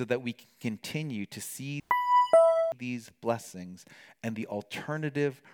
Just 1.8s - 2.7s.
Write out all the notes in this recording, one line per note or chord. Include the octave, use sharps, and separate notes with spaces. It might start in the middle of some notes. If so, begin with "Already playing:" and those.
B5
E5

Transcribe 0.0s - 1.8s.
that we can continue to see